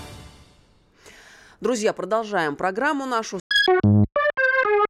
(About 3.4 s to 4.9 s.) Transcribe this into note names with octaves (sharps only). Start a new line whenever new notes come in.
G#6
F#4
G#2
D5
C5
G#4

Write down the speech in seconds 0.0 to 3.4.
Друзья, продолжаем программу нашу.